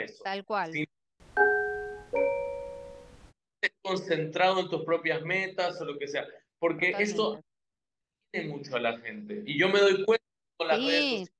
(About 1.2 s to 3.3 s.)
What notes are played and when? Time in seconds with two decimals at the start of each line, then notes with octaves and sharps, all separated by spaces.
1.37 G#4 F#5 G#5 G6
2.13 B4 C#5 A#5 D7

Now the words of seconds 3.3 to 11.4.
concentrado en tus propias metas o lo que sea, porque eso tiene mucho a la gente. Y yo me doy cuenta con las sí,